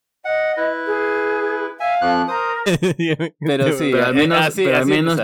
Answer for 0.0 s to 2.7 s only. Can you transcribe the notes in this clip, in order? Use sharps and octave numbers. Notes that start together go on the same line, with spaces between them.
D#5 F#5
E4 B4
G#4
E5 F5 G#5
F2 F3 F#6
A#4 C5 D#6